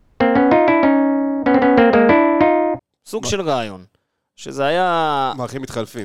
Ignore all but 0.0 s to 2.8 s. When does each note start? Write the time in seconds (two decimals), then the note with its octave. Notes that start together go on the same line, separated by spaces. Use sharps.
0.20 A#3 C4
0.35 B3 C#4
0.51 D#4 F4
0.68 D4 E4
0.83 C#4 D#4
1.46 B3 C#4
1.54 C4
1.62 B3 C#4
1.78 A#3 C4
1.93 G#3 A#3
2.09 D4 E4
2.41 D#4 F4